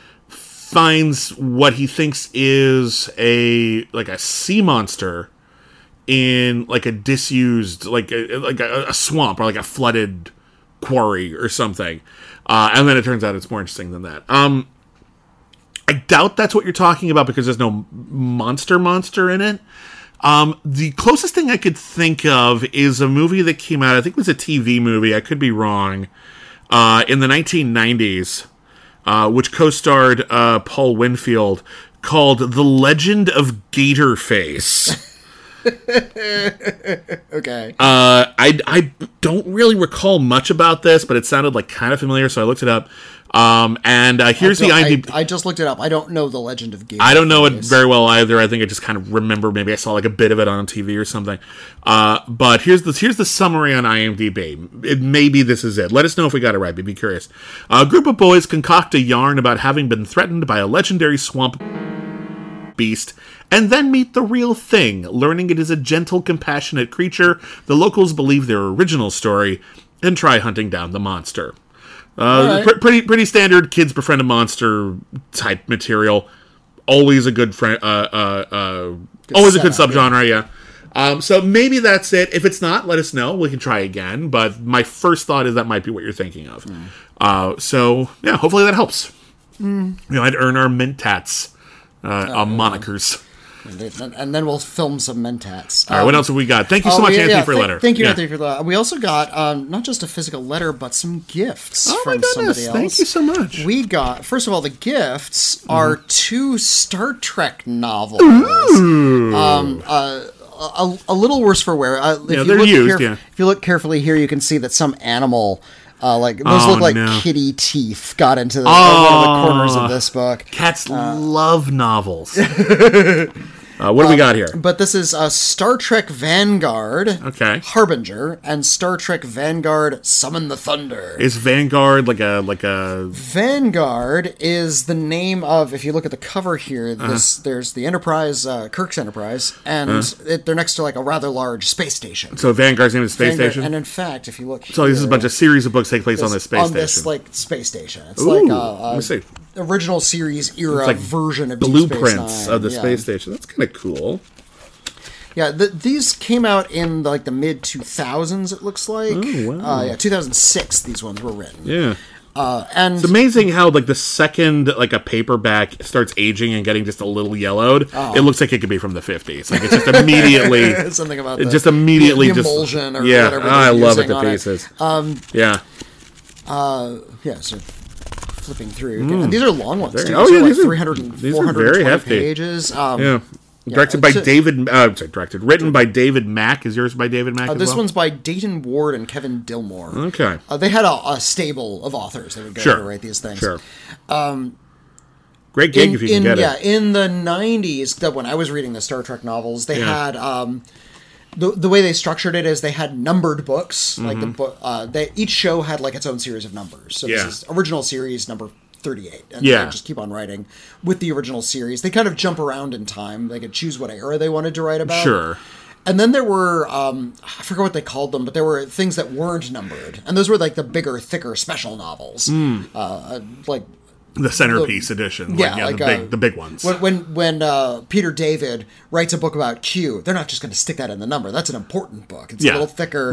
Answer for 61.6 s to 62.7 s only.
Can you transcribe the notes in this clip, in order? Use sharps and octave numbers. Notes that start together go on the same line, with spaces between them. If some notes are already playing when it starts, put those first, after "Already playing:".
Already playing: E3 F#3 G#3 A3
D#3 F#3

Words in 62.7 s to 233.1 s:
beast, and then meet the real thing. Learning it is a gentle, compassionate creature, the locals believe their original story, and try hunting down the monster. Uh, Alright. pr- pretty pretty standard kids befriend a monster type material. Always a good friend. Uh, uh, uh, always a good setup, subgenre. Yeah. Um, so maybe that's it. If it's not, let us know. We can try again. But my first thought is that might be what you're thinking of. Hmm. Uh, so yeah, hopefully that helps. Hmm. You know, I'd earn our mentats uh, Oh, uh, monikers. And then, we'll film some mentats. All right, what else have we got? Thank you so Oh, much, yeah, Anthony, yeah, for thank- letter. Thank you, Yeah. Anthony, for that. We also got um, not just a physical letter, but some gifts Oh my from goodness! somebody else. Thank you so much. We got first of all the gifts Mm-hmm. are two Star Trek novels. Um, uh, a, a little worse for wear. Uh, if Yeah, you they're look used, yeah. If you look carefully here, you can see that some animal. Uh, like those Oh, look like no. kitty teeth got into the, uh, one of the corners Oh. of this book. Cats love novels. uh, what do we got here? But this is uh, Star Trek Vanguard, Okay. Harbinger, and Star Trek Vanguard Summon the Thunder. Is Vanguard like a like a Vanguard is the name of. If you look at the cover here, Uh-huh. there's the Enterprise, uh, Kirk's Enterprise, and it, they're next to like a rather large space station. so Vanguard's name is space Vanguard- station? And in fact, if you look, so this is a bunch of series of books take place on this space on station. this like space station. It's Ooh, like a, let me see. Original series era like version of Blueprints of the Yeah. space station. That's kind of cool. Yeah, th these came out in like the mid 2000s. It looks like. Oh, wow. Uh, yeah, 2006. These ones were written. Yeah. Uh, and It's amazing how like the second like a paperback starts aging and getting just a little yellowed, Oh. it looks like it could be from the 50s. Like it's just immediately something about it just immediately the, the just emulsion or yeah, whatever. I love it to on pieces. Um, yeah, Yeah, so flipping through. And these are long ones. Too. oh, yeah, are like these are- 300 and these are very hefty. pages. Um, yeah. Directed by a- David. Uh, sorry, directed, written by David Mack. Is yours by David Mack? uh, this well? one's by Dayton Ward and Kevin Dilmore. okay. Uh, they had a, a stable of authors that would go Sure. to write these things. Sure. Great gig in, if you can in- get yeah, it. in the '90s, the, when I was reading the Star Trek novels, they Yeah. had um, the the way they structured it is they had numbered books. Like the book, uh, they each show had like its own series of numbers. So Mm-hmm. Yeah. this is original series number. 38 and Yeah. they just keep on writing with the original series they kind of jump around in time they could choose what era they wanted to write about Sure. and then there were um, I forget what they called them, but there were things that weren't numbered, and those were like the bigger, thicker special novels, uh, uh, like The centerpiece edition. Like, yeah, yeah, like the uh, big, the big ones. When when, when uh, Peter David writes a book about Q, they're not just going to stick that in the number. That's an important book. It's Yeah. a little thicker.